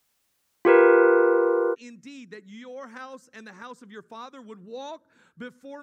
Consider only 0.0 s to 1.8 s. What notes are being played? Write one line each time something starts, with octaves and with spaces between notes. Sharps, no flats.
F4 G4 A#4 B4